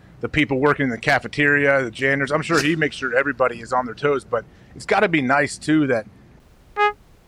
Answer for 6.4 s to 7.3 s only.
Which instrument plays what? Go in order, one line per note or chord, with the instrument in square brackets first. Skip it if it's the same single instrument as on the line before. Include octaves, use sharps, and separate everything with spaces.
[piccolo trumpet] G#4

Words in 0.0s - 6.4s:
the people working in the cafeteria, the janitors. I'm sure he makes sure everybody is on their toes, but it's got to be nice too that